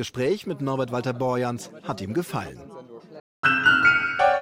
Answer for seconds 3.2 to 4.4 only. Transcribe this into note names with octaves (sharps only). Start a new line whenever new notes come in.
E6 F#6 G6 E7
F6 F#6 F7
F6 C#7 D#7
C#5 D5 F#5 G5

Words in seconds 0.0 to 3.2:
Gespräch mit Norbert Walter Borjans hat ihm gefallen.